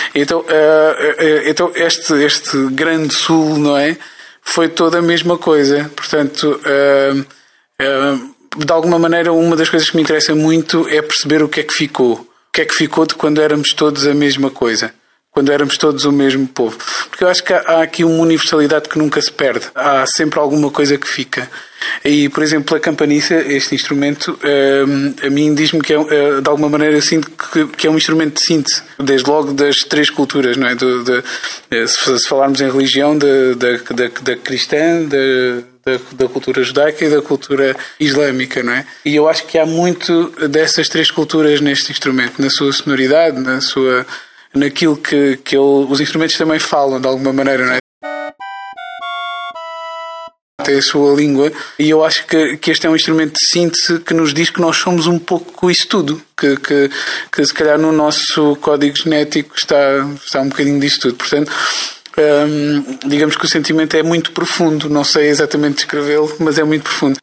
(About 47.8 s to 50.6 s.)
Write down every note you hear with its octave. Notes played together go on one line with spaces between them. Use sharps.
D4 D#5 F#5
G5 B5
F5 F#5
F5 C#6
E5 B5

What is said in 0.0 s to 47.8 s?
Então, uh, uh, então este, este grande sul, não é? Foi toda a mesma coisa. Portanto, uh, de alguma maneira, uma das coisas que me interessa muito é perceber o que é que ficou. O que é que ficou de quando éramos todos a mesma coisa quando éramos todos o mesmo povo. Porque eu acho que há, aqui uma universalidade que nunca se perde. Há sempre alguma coisa que fica. E, por exemplo, a campaniça, este instrumento, hum, a mim diz-me que é, eh, de alguma maneira, eu sinto que, é um instrumento de síntese, desde logo das três culturas, não é? De, eh, se falarmos em religião, da, cristã, da, da, cultura judaica e da cultura islâmica, não é? E eu acho que há muito dessas três culturas neste instrumento, na sua sonoridade, na sua naquilo que, que ele, os instrumentos também falam de alguma maneira, não é?